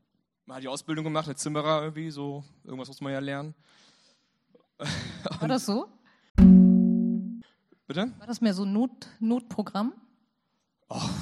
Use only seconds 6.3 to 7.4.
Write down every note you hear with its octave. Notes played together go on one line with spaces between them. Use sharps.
F#3 A#3